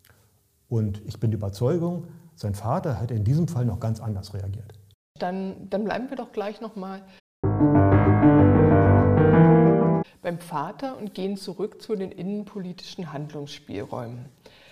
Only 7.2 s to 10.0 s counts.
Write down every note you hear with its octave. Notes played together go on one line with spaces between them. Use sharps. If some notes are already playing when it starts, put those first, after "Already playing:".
G#1
D3
G2
G#1
G#1
D3
G1
D#3
G2
G1
G1
D#3
E3
A#3
G3
E3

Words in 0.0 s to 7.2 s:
Und ich bin der Überzeugung, sein Vater hätte in diesem Fall noch ganz anders reagiert. Dann, dann bleiben wir doch gleich nochmal